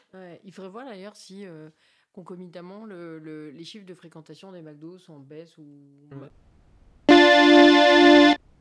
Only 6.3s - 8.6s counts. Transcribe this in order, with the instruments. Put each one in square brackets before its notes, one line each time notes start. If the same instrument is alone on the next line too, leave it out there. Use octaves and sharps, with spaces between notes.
[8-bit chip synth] D4 F4 A6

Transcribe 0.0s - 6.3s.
Ouais, il faudrait voir d'ailleurs si euh, concomitamment le, le- les chiffres de fréquentation des McDo sont en baisse ou, Ouais.